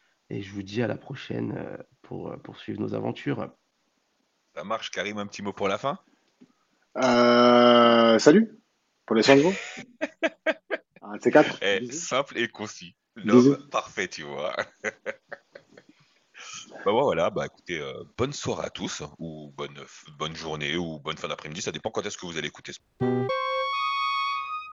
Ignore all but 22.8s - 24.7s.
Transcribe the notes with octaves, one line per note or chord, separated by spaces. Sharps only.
B2 G4
C5 C#6
D#6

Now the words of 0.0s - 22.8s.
et je vous dis à la prochaine euh, pour poursuivre nos aventures. Ça marche, Karim, un petit mot pour la fin? Euh, salut pour les 100 euros. Un de quatre. Eh. Simple et concis. L'homme parfait, tu vois. bah ouais, voilà, bah écoutez, euh, bonne soirée à tous, ou bonne, bonne journée, ou bonne fin d'après-midi, ça dépend quand est-ce que vous allez écouter ce